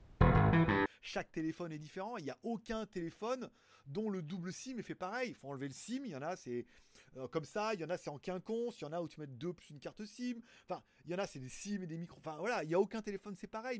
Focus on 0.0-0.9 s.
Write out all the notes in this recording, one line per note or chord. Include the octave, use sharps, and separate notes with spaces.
E1
G#1
E3
G2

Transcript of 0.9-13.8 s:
chaque téléphone est différent. Il n'y a aucun téléphone dont le double SIM est fait pareil. Il faut enlever le SIM. Il y en a c'est euh, comme ça, il y en a c'est en quinconce, il y en a où tu mets deux plus une carte SIM. Enfin, il y en a c'est des SIM et des micros. Enfin voilà, il y a aucun téléphone c'est pareil.